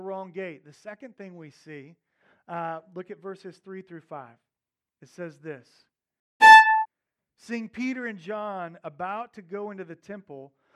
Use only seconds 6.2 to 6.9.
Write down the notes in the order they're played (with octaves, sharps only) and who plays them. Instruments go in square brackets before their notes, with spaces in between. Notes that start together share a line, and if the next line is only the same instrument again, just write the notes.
[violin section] A5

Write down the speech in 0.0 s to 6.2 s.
wrong gate. The second thing we see uh, look at verses 3 through 5. It says this